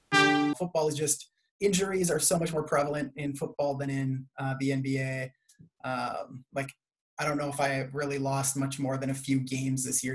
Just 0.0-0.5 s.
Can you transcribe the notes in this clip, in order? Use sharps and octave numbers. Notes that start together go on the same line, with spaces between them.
D3 G4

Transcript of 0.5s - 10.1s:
Football is just injuries are so much more prevalent in football than in uh, the NBA. Um, like I don't know if I really lost much more than a few games this year